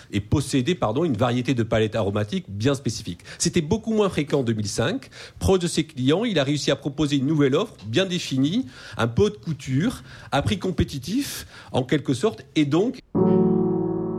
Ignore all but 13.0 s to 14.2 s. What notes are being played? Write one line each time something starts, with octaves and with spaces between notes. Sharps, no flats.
A1 A2 F#3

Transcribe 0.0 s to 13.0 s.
et posséder pardon, une variété de palettes aromatiques bien spécifiques. C'était beaucoup moins fréquent en 2005. Proche de ses clients, il a réussi à proposer une nouvelle offre bien définie, un peu de couture, à prix compétitif, en quelque sorte, et donc